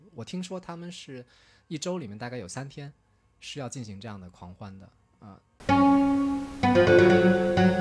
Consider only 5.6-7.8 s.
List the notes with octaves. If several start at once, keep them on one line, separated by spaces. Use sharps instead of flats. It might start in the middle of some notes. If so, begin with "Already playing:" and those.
C#4
B3
F3
D3
F#3
F#3
F#3